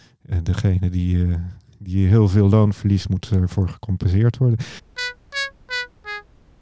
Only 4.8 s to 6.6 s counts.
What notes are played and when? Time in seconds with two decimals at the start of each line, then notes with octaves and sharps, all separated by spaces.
4.97 B4
5.34 C#5
5.70 B4
6.06 G#4